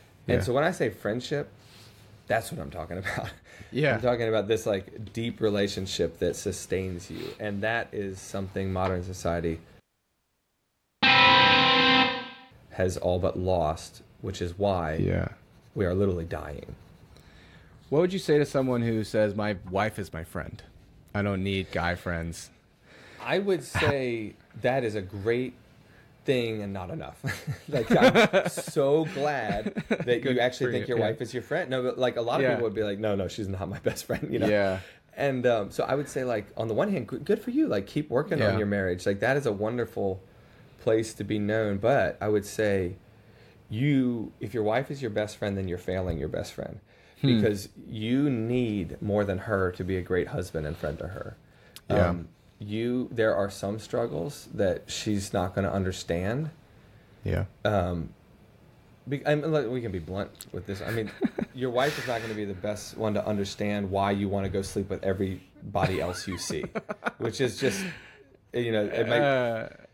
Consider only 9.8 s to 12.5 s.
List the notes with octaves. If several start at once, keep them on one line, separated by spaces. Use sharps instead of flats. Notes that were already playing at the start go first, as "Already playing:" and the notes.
C4 B4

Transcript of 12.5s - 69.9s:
has all but lost, which is why yeah. we are literally dying. What would you say to someone who says, "My wife is my friend. I don't need guy friends." I would say that is a great thing and not enough. like I'm so glad that Good you actually think you, your yeah. wife is your friend. No, but like a lot of Yeah. people would be like, no, no, she's not my best friend. You know. Yeah. And um, so I would say, like, on the one hand, good, good for you. Like, keep working Yeah. on your marriage. Like, that is a wonderful place to be known. But I would say, you, if your wife is your best friend, then you're failing your best friend Hmm. because you need more than her to be a great husband and friend to her. Yeah. Um, you, there are some struggles that she's not going to understand. Yeah. Um, be, I mean, like, we can be blunt with this. I mean, your wife is not going to be the best one to understand why you want to go sleep with everybody else you see, which is just, you know, it might, Uh,